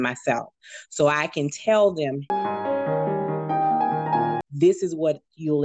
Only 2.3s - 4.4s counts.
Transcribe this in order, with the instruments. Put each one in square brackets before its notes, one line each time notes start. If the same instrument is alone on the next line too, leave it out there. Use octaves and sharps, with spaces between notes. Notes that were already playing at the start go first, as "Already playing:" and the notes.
Already playing: [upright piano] G3 [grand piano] G#5
[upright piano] G#2
C#4
D#3
G3
D#3
[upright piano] D#4 [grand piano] G5
[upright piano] A#3
[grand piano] G#5
[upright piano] D#3
[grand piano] A#5
[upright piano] A#2 [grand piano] G#5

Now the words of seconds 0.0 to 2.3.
myself. So I can tell them